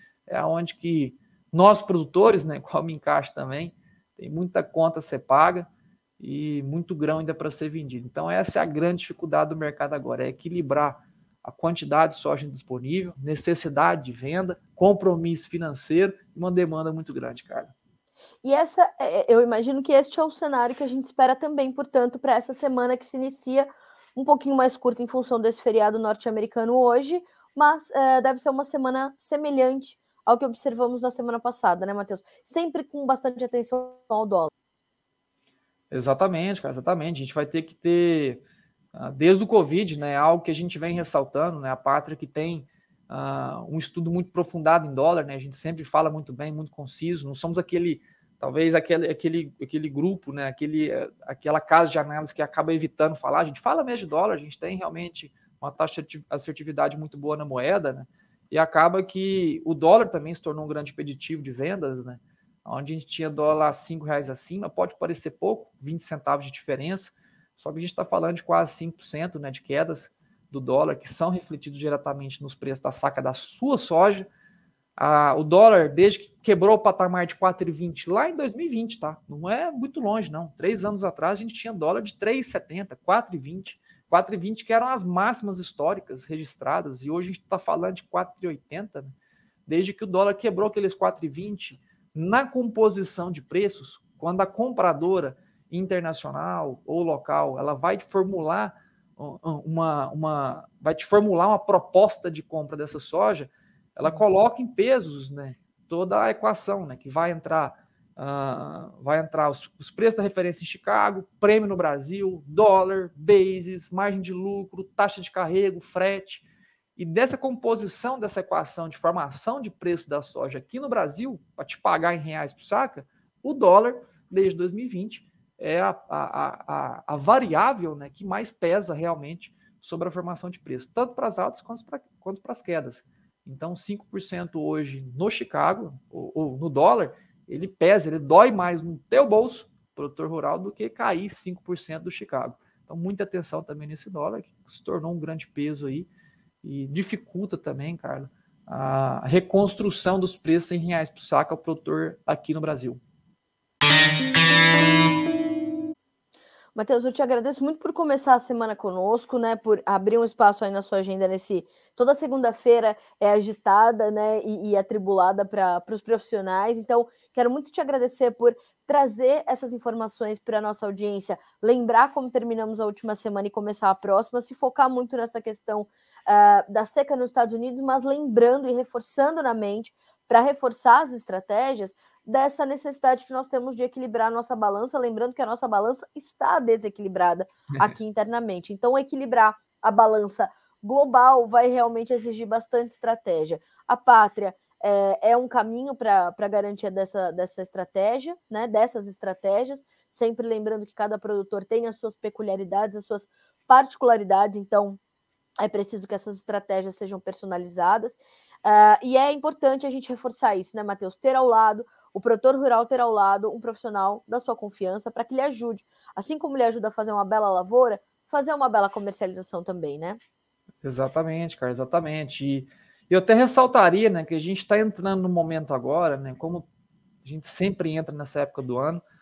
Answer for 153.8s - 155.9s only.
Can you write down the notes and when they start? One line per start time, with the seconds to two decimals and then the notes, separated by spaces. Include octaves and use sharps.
153.83 D3
153.90 D#3 D4
154.20 C4
154.36 E3
154.50 D4
154.74 D4
154.81 D#4
155.26 E4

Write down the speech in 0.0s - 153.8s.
é onde que nós produtores, né, qual me encaixa também, tem muita conta a ser paga e muito grão ainda para ser vendido. Então essa é a grande dificuldade do mercado agora, é equilibrar a quantidade de soja disponível, necessidade de venda, compromisso financeiro e uma demanda muito grande, cara. E essa, é, é, eu imagino que este é o cenário que a gente espera também, portanto, para essa semana que se inicia um pouquinho mais curta em função desse feriado norte-americano hoje, mas é, deve ser uma semana semelhante ao que observamos na semana passada, né, Matheus? Sempre com bastante atenção ao dólar. Exatamente, cara, exatamente. A gente vai ter que ter, ah, desde o Covid, né, algo que a gente vem ressaltando, né, a pátria que tem uh, um estudo muito aprofundado em dólar, né, a gente sempre fala muito bem, muito conciso, não somos aquele talvez aquele, aquele, aquele grupo, né, aquele, aquela casa de análise que acaba evitando falar. A gente fala mesmo de dólar, a gente tem realmente uma taxa de assertividade muito boa na moeda, né? E acaba que o dólar também se tornou um grande preditivo de vendas, né? Onde a gente tinha dólar cinco reais acima, pode parecer pouco, 20 centavos de diferença, só que a gente está falando de quase 5% né, de quedas do dólar que são refletidos diretamente nos preços da saca da sua soja a, o dólar, desde que quebrou o patamar de 4,20 lá em 2020, tá? Não é muito longe, não. Três anos atrás a gente tinha dólar de 3,70, 4,20. 4,20 que eram as máximas históricas registradas, e hoje a gente está falando de 4,80, né? desde que o dólar quebrou aqueles 4,20, na composição de preços, quando a compradora internacional ou local ela vai te formular uma, uma vai te formular uma proposta de compra dessa soja, ela coloca em pesos, né, toda a equação, né, que vai entrar, uh, vai entrar os, os, preços da referência em Chicago, prêmio no Brasil, dólar, bases, margem de lucro, taxa de carrego, frete, e dessa composição dessa equação de formação de preço da soja aqui no Brasil, para te pagar em reais por saca, o dólar, desde 2020, é a, a, a, a variável né, que mais pesa realmente sobre a formação de preço, tanto para as altas quanto para as quedas. Então, 5% hoje no Chicago, ou, ou, no dólar, ele pesa, ele dói mais no teu bolso, produtor rural, do que cair 5% do Chicago. Então, muita atenção também nesse dólar, que se tornou um grande peso aí e dificulta também, Carlos, a reconstrução dos preços em reais por saco ao produtor aqui no Brasil.